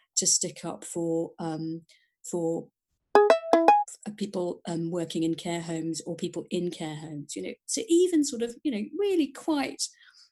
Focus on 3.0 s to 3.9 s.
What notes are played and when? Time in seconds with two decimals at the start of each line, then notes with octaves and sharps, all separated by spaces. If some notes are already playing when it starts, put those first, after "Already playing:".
3.15 G#4
3.30 E5
3.53 E4
3.68 G#5